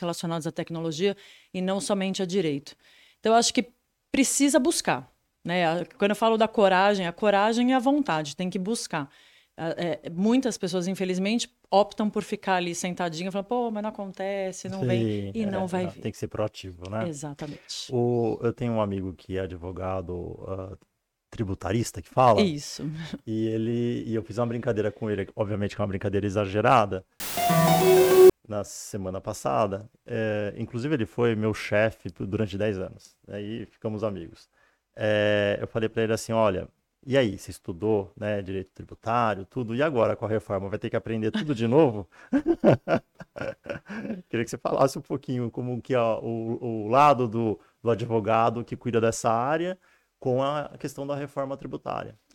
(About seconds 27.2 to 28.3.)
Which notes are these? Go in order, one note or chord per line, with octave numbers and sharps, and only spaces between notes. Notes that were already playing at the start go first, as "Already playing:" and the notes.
F5
E3
F#5
F#4
C5
F#4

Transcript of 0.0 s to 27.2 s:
relacionados à tecnologia e não somente a direito. Então, eu acho que precisa buscar. Né? Quando eu falo da coragem, a coragem é a vontade, tem que buscar. É, muitas pessoas, infelizmente, optam por ficar ali sentadinho, falando, pô, mas não acontece, não Sim, vem, e é, não vai vir. Tem que ser proativo, né? Exatamente. O, eu tenho um amigo que é advogado uh, tributarista, que fala. Isso. E ele e eu fiz uma brincadeira com ele, obviamente que é uma brincadeira exagerada,